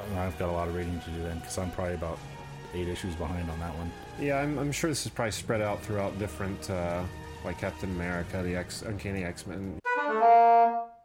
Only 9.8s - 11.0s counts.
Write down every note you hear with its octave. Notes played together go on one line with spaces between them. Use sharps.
B4
D4
A3
A#3